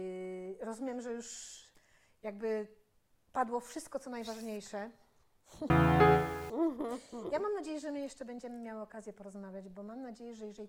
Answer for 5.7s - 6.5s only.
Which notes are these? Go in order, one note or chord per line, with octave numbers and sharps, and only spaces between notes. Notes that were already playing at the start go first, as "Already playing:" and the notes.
Already playing: E2 C#3 E3
G#4